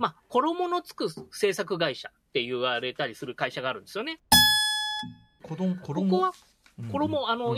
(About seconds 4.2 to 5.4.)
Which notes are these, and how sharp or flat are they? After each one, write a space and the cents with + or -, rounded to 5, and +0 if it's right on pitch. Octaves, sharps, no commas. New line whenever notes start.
G#5 +40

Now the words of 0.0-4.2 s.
まあ、衣のつく制作会社って言われたりする会社があるんですよね。